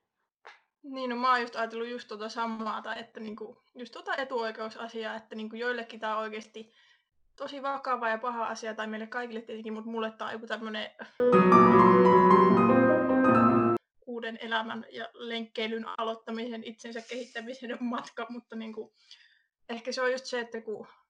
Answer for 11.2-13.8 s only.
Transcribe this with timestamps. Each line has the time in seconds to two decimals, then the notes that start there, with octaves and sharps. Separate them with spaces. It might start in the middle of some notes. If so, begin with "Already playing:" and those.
Already playing: B3
11.32 F#3 D#6
11.52 A#2 D6
11.66 B5
11.71 F#3
11.79 C6
11.92 B3
12.05 B5
12.12 F#3
12.30 G3 C6
12.50 A#2
12.57 D#6
12.69 C4
12.89 D#4
13.09 C4
13.24 A#2 D#6
13.35 E6
13.48 A#2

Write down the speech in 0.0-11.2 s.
Niin, no mä oon just ajatellut just tuota samaa, tai että niinku, just tuota etuoikeusasiaa, että niinku joillekin tämä on oikeasti tosi vakava ja paha asia, tai meille kaikille tietenkin, mutta mulle tämä on joku tämmöinen